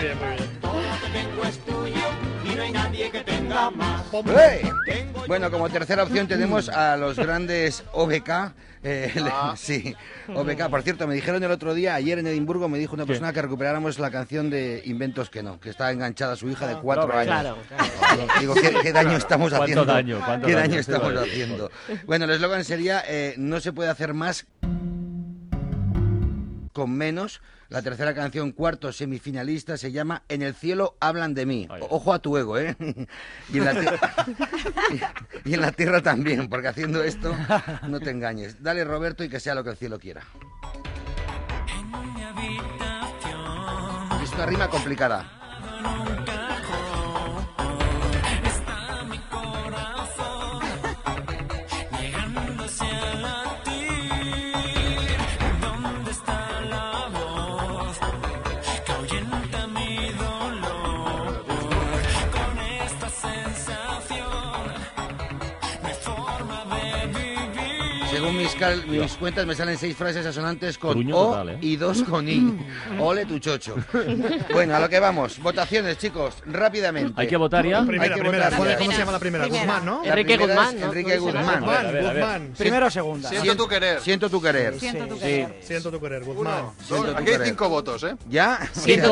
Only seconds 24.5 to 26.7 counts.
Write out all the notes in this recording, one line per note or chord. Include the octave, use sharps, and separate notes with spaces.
F3
C#3
G2
G#2 F4
C#2